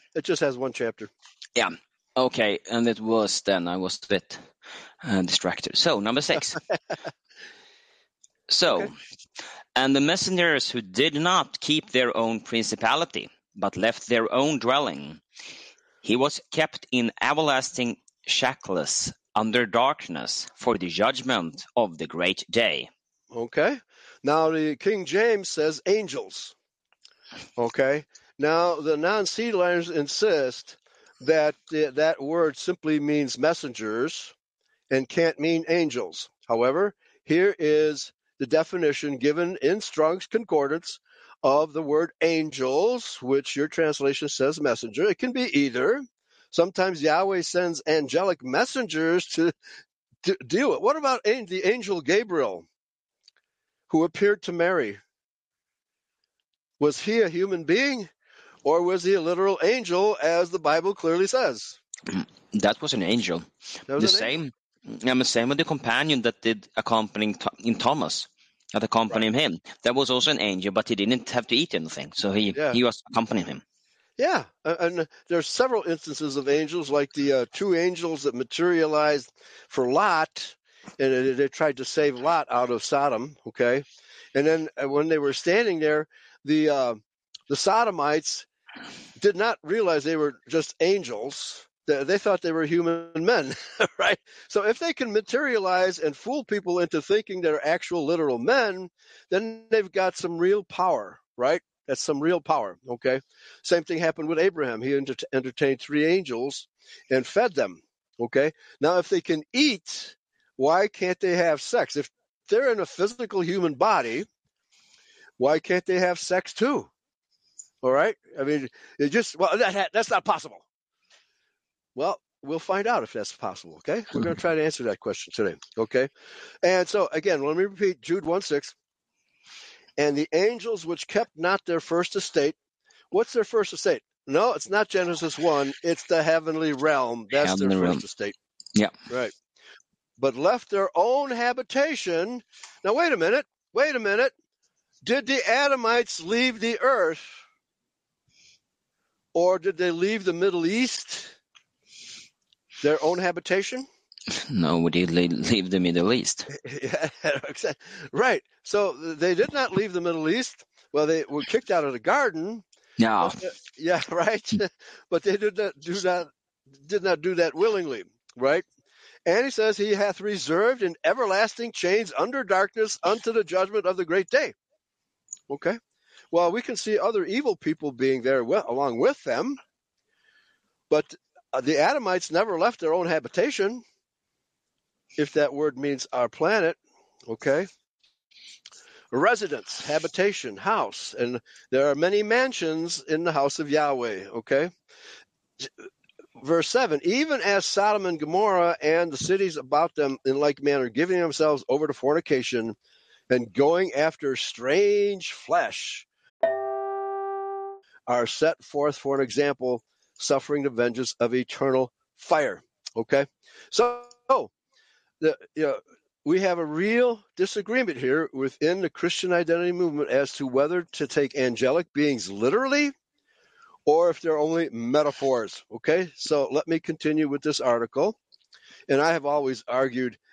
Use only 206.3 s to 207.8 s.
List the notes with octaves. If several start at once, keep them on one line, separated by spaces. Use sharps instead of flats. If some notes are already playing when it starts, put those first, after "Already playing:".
G4 E5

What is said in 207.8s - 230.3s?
are set forth for an example, suffering the vengeance of eternal fire. Okay? So, oh, the, you know, we have a real disagreement here within the Christian identity movement as to whether to take angelic beings literally or if they're only metaphors. Okay, so let me continue with this article. And I have always argued